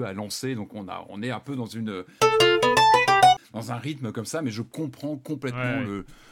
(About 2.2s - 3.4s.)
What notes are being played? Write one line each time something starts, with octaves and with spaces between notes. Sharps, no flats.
A4
F4
B3
A5
B4
G4
F#5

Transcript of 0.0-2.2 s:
à lancer, donc on, a, on est un peu dans, une,